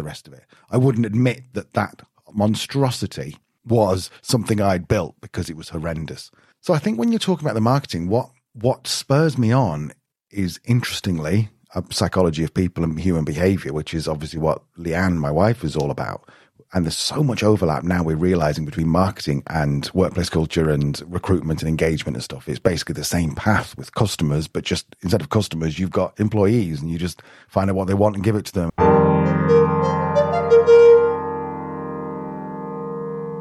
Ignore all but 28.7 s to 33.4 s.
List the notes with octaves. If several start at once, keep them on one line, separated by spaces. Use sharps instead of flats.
F2 D#3 G3 A5
C5
A#4
C5
D5
F5
A#4
A#4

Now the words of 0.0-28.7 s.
the rest of it I wouldn't admit that that monstrosity was something I'd built because it was horrendous so I think when you're talking about the marketing what what spurs me on is interestingly a psychology of people and human behavior which is obviously what Leanne my wife is all about and there's so much overlap now we're realizing between marketing and workplace culture and recruitment and engagement and stuff. It's basically the same path with customers, but just instead of customers, you've got employees and you just find out what they want and give it to them.